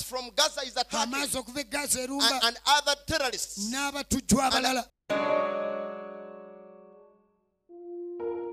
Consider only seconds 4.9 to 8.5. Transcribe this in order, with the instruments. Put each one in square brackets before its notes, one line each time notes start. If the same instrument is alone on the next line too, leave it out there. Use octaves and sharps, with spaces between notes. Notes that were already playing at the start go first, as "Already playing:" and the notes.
[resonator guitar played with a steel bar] F#3 G#3 D4 C#5 D#5
[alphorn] F4
[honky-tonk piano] A#4